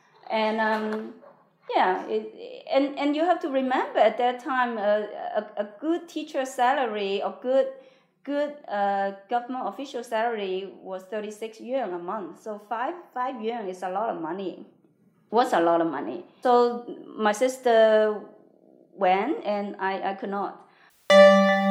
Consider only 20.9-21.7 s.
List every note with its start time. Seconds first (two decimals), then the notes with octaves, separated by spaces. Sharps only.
21.10 G3 D5
21.49 G3